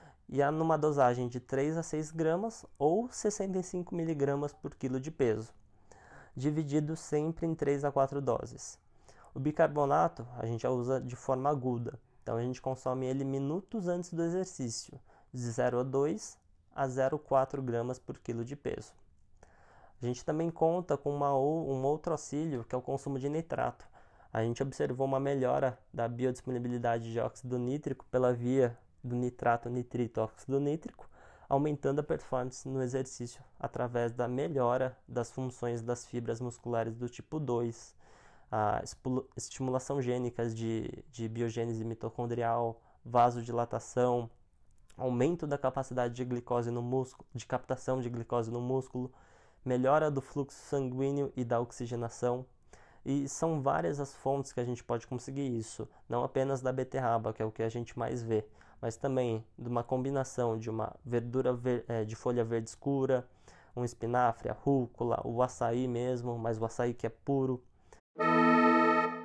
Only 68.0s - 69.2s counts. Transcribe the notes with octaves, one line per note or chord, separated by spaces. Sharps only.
E3 B3 A4 D#5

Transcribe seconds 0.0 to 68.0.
e há numa dosagem de 3 a 6 gramas ou 65 miligramas por quilo de peso, dividido sempre em 3 a 4 doses. O bicarbonato a gente já usa de forma aguda, então a gente consome ele minutos antes do exercício, de 0 a 2 a 0,4 gramas por quilo de peso. A gente também conta com uma, um outro auxílio que é o consumo de nitrato, a gente observou uma melhora da biodisponibilidade de óxido nítrico pela via do nitrato nitrito óxido nítrico, aumentando a performance no exercício através da melhora das funções das fibras musculares do tipo 2, a estimulação gênicas de, de biogênese mitocondrial, vasodilatação, aumento da capacidade de glicose no músculo, de captação de glicose no músculo, melhora do fluxo sanguíneo e da oxigenação, e são várias as fontes que a gente pode conseguir isso, não apenas da beterraba, que é o que a gente mais vê, mas também de uma combinação de uma verdura ver, é, de folha verde escura, um espinafre, a rúcula, o açaí mesmo, mas o açaí que é puro.